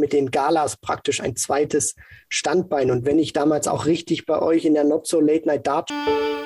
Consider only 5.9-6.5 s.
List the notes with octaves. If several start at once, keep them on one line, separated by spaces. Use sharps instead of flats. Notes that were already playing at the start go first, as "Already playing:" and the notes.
Already playing: D4
A4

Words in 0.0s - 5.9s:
mit den Galas praktisch ein zweites Standbein. Und wenn ich damals auch richtig bei euch in der Not So Late Night Dart